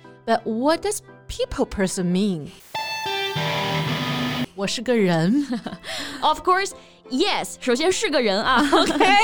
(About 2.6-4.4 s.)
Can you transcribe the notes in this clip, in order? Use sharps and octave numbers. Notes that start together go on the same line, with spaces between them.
A5
G4
D#3 G3
D2 B3